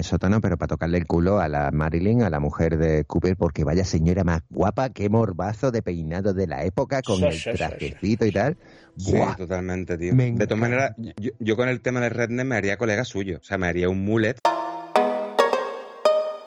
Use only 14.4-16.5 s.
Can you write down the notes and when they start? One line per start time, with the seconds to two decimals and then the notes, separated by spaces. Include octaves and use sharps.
14.45 E3 F4 A#5
14.96 G#3 B3
15.39 A#4 C#5
15.53 C5
16.05 D#5